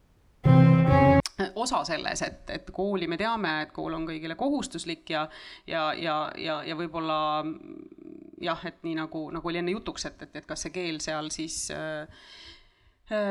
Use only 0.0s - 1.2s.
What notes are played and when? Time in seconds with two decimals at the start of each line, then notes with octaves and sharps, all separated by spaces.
0.45 C3 E3 C4
0.88 F2 C#3 C#4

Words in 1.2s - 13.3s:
osa selles, et, et kooli me teame, et kool on kõigile kohustuslik ja, ja, ja, ja, ja võib-olla jah, et nii nagu, nagu oli enne jutuks, et, et, et kas see keel seal siis Äh,